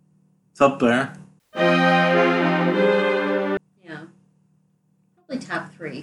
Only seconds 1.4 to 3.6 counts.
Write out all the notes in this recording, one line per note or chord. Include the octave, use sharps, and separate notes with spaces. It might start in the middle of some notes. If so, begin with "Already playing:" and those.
F3 C4 D#5 G5
F4 G#4
D#4 G4
G3 D4 G#4 C5